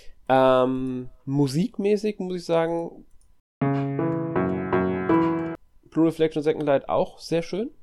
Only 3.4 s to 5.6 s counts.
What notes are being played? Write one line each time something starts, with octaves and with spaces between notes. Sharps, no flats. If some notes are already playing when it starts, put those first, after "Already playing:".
C#3
E3
F#2
F#2
E3 E4